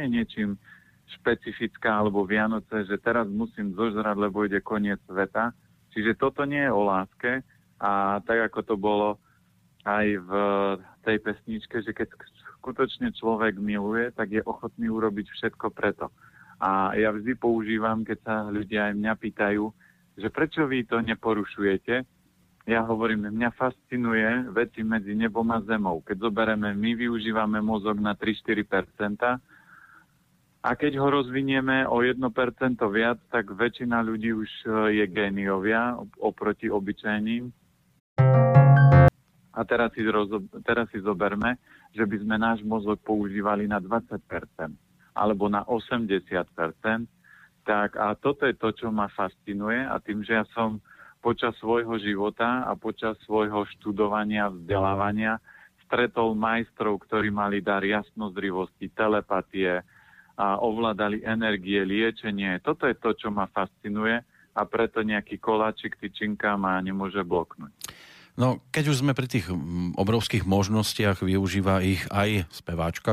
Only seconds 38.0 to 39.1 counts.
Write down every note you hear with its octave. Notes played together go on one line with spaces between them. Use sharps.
C3
A#3
C#3
G6
F2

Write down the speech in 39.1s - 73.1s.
A teraz si, rozo- teraz si zoberme, že by sme náš mozog používali na 20% alebo na 80%, tak a toto je to, čo ma fascinuje a tým, že ja som počas svojho života a počas svojho študovania, vzdelávania stretol majstrov, ktorí mali dar jasnozrivosti, telepatie a ovládali energie, liečenie. Toto je to, čo ma fascinuje a preto nejaký koláčik tyčinka ma nemôže bloknúť. No, keď už sme pri tých obrovských možnostiach, využíva ich aj speváčka,